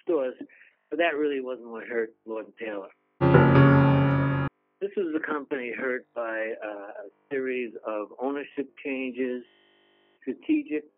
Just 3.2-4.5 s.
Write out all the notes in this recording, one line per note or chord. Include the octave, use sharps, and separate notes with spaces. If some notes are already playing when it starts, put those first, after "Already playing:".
Already playing: F2 C#3
F#1
C#3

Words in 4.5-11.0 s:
This was a company hurt by uh, a series of ownership changes, strategic